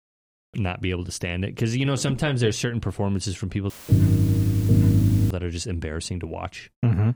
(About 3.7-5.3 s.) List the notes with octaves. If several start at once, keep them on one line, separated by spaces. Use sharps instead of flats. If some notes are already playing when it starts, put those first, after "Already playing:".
G#1 F#2 D#3
G#1 F#2 D#3 A#3